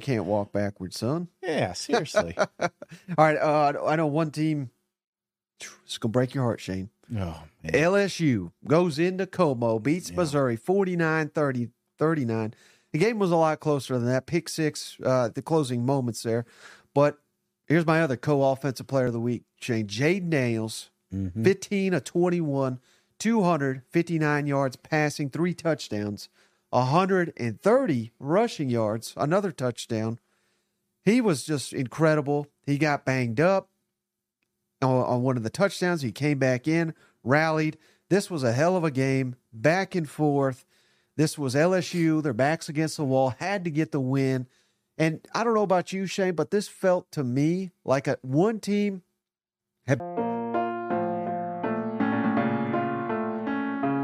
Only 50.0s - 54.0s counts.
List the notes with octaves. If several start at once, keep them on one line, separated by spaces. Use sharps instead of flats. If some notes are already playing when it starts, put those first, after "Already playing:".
Already playing: F3
A#2 A#3
F4
A2 F3
F3
A#2 A3
A2 C#4
A#2
A2
A#2 C#3
F4
A3
C#4
C#3